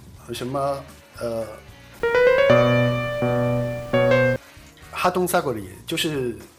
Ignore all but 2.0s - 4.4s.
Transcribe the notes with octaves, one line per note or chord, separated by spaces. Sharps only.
A#4
B4
C5
C#5
B2 D5
B2
B2 C#5
C5